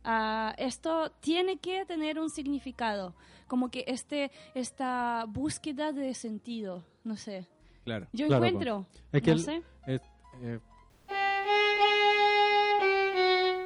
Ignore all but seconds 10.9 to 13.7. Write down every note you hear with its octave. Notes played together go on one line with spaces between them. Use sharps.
G4
G#4
G#4
G4
F#4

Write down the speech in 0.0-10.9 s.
Ah, esto tiene que tener un significado, como que este, esta búsqueda de sentido, no sé. Claro. Yo Claro, encuentro, Es que no el- sé. es, eh,